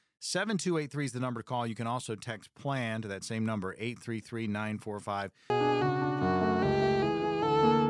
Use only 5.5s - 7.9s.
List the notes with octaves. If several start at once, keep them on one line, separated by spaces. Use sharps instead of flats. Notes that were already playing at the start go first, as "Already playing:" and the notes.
Already playing: B2 G#4
D4
C#3 F#4
D4
F#2 F#4
A3
C#2 G4
A3
E3 G#4
E3
D2 A4
A#3